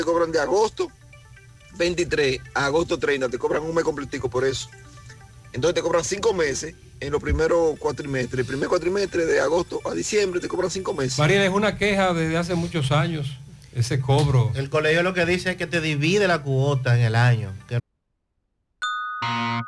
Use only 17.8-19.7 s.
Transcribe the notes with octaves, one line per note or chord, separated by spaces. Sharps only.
D#6 F#6
A#2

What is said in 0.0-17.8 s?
te cobran de agosto 23 a agosto 30, te cobran un mes completico por eso. Entonces te cobran cinco meses en los primeros cuatrimestres. El primer cuatrimestre de agosto a diciembre te cobran cinco meses. Mariela, es una queja desde hace muchos años, ese cobro. El colegio lo que dice es que te divide la cuota en el año, que